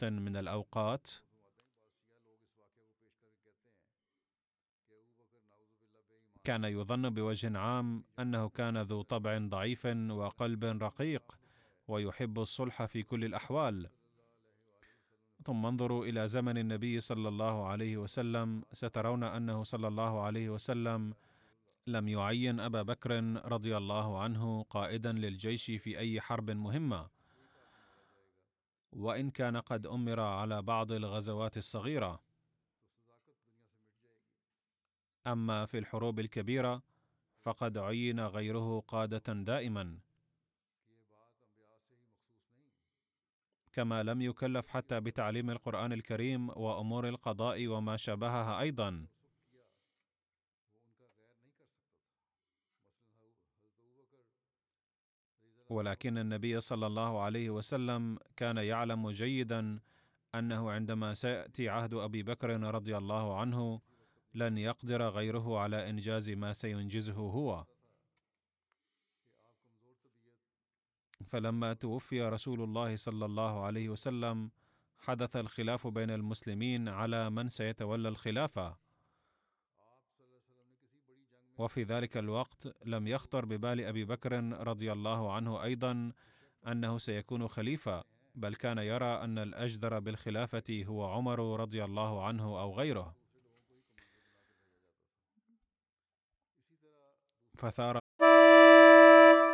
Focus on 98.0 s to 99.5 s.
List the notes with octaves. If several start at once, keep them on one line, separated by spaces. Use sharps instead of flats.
E4 D5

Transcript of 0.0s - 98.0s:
من الأوقات؟ كان يظن بوجه عام أنه كان ذو طبع ضعيف وقلب رقيق ويحب الصلح في كل الأحوال. ثم انظروا إلى زمن النبي صلى الله عليه وسلم سترون أنه صلى الله عليه وسلم لم يعين أبا بكر رضي الله عنه قائدا للجيش في أي حرب مهمة. وإن كان قد أمر على بعض الغزوات الصغيرة. أما في الحروب الكبيرة فقد عين غيره قادة دائما. كما لم يكلف حتى بتعليم القرآن الكريم وأمور القضاء وما شابهها أيضا. ولكن النبي صلى الله عليه وسلم كان يعلم جيدا أنه عندما سيأتي عهد أبي بكر رضي الله عنه لن يقدر غيره على إنجاز ما سينجزه هو. فلما توفي رسول الله صلى الله عليه وسلم حدث الخلاف بين المسلمين على من سيتولى الخلافة. وفي ذلك الوقت لم يخطر ببال أبي بكر رضي الله عنه أيضا أنه سيكون خليفة بل كان يرى أن الأجدر بالخلافة هو عمر رضي الله عنه أو غيره. فثار